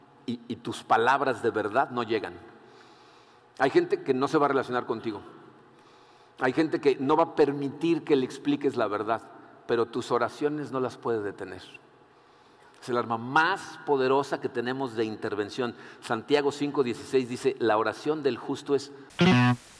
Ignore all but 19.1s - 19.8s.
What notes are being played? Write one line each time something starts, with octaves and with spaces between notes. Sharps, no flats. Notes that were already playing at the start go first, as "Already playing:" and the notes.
F3
F#3
B2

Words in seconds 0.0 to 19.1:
y, tus palabras de verdad no llegan. Hay gente que no se va a relacionar contigo. Hay gente que no va a permitir que le expliques la verdad, pero tus oraciones no las puede detener. Es el arma más poderosa que tenemos de intervención. Santiago 5:16 dice, la oración del justo es